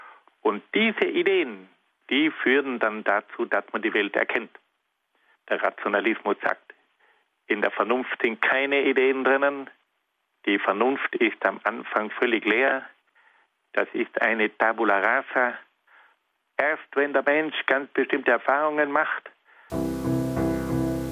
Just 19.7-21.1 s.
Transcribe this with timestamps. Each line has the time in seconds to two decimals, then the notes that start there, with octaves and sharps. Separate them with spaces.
19.72 C2 C3 E3
20.04 C2 C3 E3
20.36 C2 C3 E3
20.69 C2 C3 E3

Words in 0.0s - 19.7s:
Und diese Ideen, die führen dann dazu, dass man die Welt erkennt. Der Rationalismus sagt, in der Vernunft sind keine Ideen drinnen. Die Vernunft ist am Anfang völlig leer. Das ist eine Tabula rasa. Erst wenn der Mensch ganz bestimmte Erfahrungen macht,